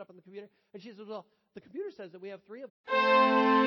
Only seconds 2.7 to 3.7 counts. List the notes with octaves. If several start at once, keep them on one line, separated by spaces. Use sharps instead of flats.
A3 C4 A4 C5
C5